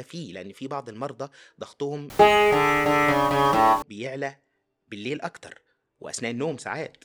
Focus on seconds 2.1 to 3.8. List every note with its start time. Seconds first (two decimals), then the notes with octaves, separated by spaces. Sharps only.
2.19 G#3 G#4
2.52 D3
2.86 D3
3.08 C#3
3.31 C#3
3.53 A2